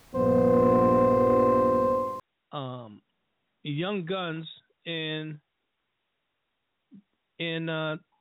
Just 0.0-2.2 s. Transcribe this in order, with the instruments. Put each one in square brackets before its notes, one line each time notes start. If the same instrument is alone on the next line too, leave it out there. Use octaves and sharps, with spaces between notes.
[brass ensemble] A#1 G2 B3 [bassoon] C5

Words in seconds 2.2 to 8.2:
um, young guns in in uh,